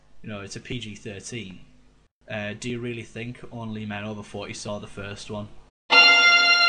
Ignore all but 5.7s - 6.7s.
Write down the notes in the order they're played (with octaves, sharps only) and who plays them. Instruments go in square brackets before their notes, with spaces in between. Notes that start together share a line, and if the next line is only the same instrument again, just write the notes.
[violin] F5 F6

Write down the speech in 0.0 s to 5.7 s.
you know, it's a PG thirteen. Uh, do you really think only men over forty saw the first one?